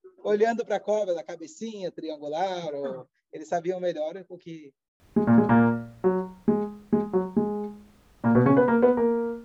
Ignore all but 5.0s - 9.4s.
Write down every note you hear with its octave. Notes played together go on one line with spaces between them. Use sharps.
G#3
A#2 A#3
G#3
A#2 A#3
F#3
G#3
G#3
F#3
G#3
A#2 A#3
B2 B3
C#3 C#4
B3 B4
A#3 A#4
B3 B4
A#3 A#4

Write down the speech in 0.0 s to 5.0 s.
olhando para a cobra da cabecinha triangular, ou eles sabiam melhor o que